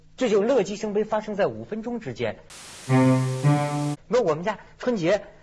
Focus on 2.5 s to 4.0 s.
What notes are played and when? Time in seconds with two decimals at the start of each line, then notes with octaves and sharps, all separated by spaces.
2.89 C3
3.43 D3